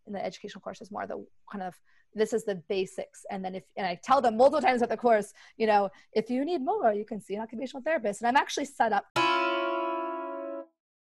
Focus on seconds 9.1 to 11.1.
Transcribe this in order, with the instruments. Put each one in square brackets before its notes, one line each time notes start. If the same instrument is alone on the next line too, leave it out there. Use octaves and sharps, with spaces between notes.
[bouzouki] C#4 E4 F4